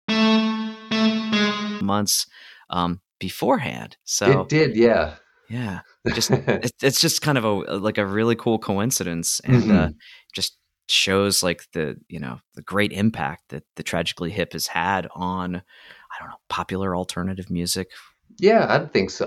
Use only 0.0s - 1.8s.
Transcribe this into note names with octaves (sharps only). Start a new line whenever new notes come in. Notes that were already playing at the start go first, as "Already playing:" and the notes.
A3
A3
G#3